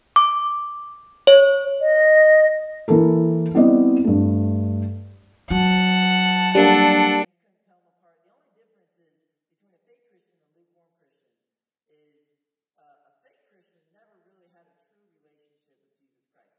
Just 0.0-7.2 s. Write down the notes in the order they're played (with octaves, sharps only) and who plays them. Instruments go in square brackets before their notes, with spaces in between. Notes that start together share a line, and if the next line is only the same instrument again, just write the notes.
[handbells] D6
C#5
[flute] D#5
[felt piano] E3 A#3 A4 A#4
G3 B3 C4 E4 D5 D#5
G2 A3
[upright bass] F#3 [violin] F#5 A5
[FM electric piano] G3 A#3 [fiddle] D4 [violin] A4 F#5